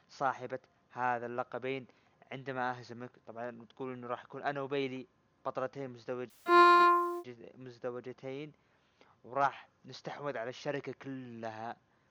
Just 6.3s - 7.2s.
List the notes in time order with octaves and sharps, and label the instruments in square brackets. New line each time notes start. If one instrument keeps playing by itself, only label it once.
[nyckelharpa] F4